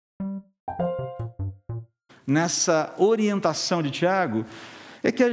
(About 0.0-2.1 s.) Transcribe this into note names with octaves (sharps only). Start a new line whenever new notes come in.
G3
G5
F3 C5 F5
C3
A#2
G2
A#2